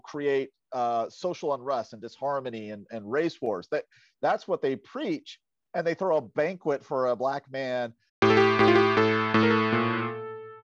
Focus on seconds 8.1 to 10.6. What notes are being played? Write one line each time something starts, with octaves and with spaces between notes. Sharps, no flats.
A2 G4
A4
G4
A2 G4
F4
G4
A2 A4
A2 A4
A#4
A4
A#2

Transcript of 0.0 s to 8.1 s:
create uh, social unrest and disharmony and, and race wars that that's what they preach and they throw a banquet for a black man